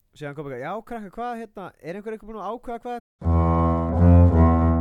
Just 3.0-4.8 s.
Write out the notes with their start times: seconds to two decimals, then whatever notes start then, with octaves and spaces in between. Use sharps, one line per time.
3.24 E2
3.97 F2
4.33 E2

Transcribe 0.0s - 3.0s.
síðan kom eitthvað, já, krakka, hvað, hérna er einhver eitthvað búin að ákveða hvað það